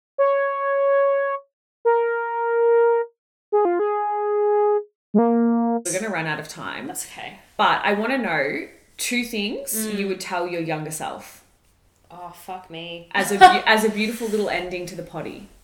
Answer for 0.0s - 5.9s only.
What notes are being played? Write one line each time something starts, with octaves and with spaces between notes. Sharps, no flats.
C#5
A#4
G#4
F4
G#4
G#3
A#3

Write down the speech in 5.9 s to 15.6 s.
we're going to run out of time. That's okay. But I want to know two things Mm. you would tell your younger self Oh fuck me. as a as a beautiful little ending to the potty.